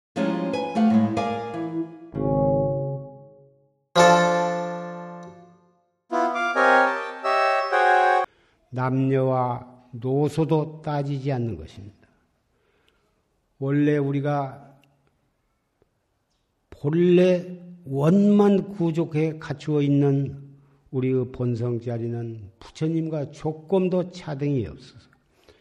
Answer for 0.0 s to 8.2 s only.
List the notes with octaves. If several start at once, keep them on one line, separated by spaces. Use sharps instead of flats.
F3 G3 G#3 C#4 D#4 F4
B4 G#5
A3 G4 F5 F#5
A2 G#3
G#4 A#4 D5 F5 G#5
E3
G#1 C#3
F3 D4 A4
B3 E4 F4
F5 D6
C4 G4 A#4 C#5 D#5 G#5
G5 A5
G4 C#5 D#5 E5 E6
F#4 G#4 C5 C#5 F#5 G5